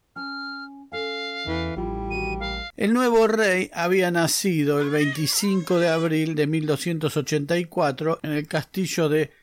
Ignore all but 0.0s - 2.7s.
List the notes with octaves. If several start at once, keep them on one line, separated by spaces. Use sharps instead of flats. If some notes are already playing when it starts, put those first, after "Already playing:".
C#4 A5 F6
C#4 A4 F5 G#5
E2 E3
A1 F3 G3 E4 F4
D#3 C4 F#4 D#7
A#2 A#4 F5 A5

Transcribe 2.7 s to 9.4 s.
El nuevo rey había nacido el 25 de abril de 1284 en el castillo de